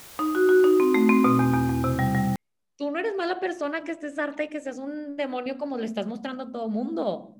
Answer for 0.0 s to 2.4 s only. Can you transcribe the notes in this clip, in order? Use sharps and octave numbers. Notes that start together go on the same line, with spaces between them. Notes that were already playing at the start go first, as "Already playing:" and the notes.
D#4
F#4
F#4
D#4
C4
A3
C4
B2
E2
E2
E2
C3
G3
G3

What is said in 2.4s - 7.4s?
tú no eres mala persona que estés harta y que seas un demonio como le estás mostrando a todo mundo.